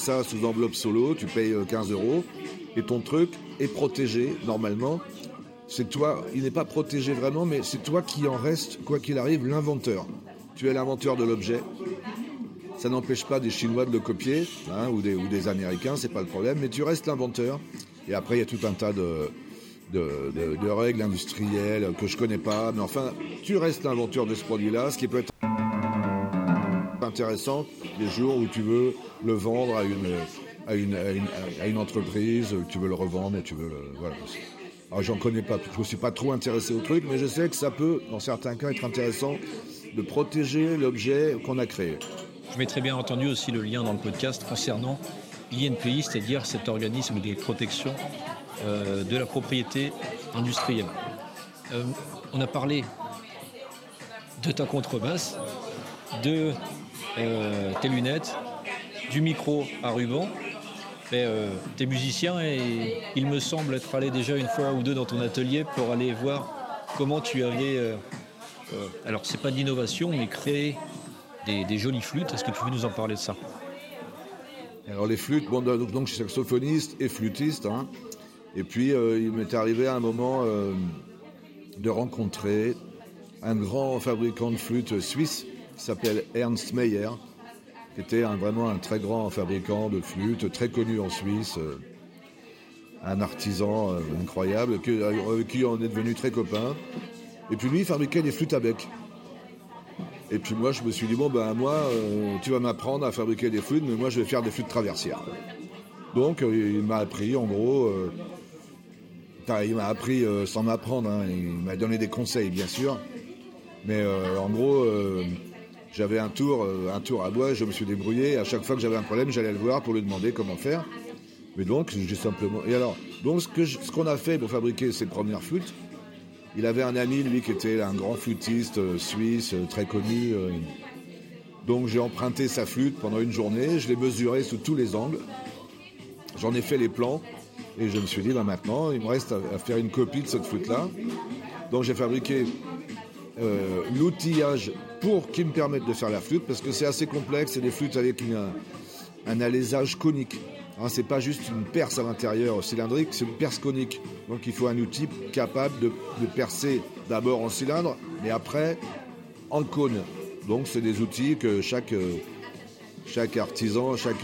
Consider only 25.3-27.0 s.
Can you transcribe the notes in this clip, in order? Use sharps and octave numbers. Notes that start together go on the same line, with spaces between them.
A2
A2
G#2
A2
G#2
G2
F#2
F2
G#2
G2
F#2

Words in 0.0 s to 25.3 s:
ça sous enveloppe solo, tu payes 15 euh, euros et ton truc est protégé normalement. C'est toi, il n'est pas protégé vraiment, mais c'est toi qui en reste, quoi qu'il arrive, l'inventeur. Tu es l'inventeur de l'objet ça n'empêche pas des Chinois de le copier, hein, ou, des, ou des Américains, c'est pas le problème, mais tu restes l'inventeur. Et après, il y a tout un tas de, règles industrielles que je connais pas, mais enfin, tu restes l'inventeur de ce produit-là, ce qui peut être